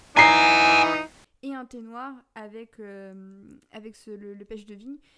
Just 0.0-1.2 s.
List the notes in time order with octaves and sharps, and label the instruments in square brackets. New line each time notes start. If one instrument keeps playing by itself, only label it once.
[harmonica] E3 D#4 D#6 [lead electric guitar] F#5 G#5 [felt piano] A#5 C7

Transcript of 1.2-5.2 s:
et un thé noir avec, euh, avec ce- le, le pêche de vigne.